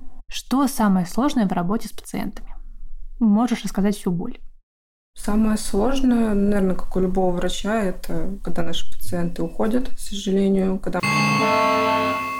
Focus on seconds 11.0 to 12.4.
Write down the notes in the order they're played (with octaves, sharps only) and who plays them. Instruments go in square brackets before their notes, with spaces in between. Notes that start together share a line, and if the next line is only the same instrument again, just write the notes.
[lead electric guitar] D3 G#3 [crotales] C#6 C7 E7
[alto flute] A3 [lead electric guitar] C4 D#5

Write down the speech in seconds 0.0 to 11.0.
Что самое сложное в работе с пациентами? Можешь рассказать всю боль? Самое сложное, наверное, как у любого врача, это когда наши пациенты уходят, к сожалению, когда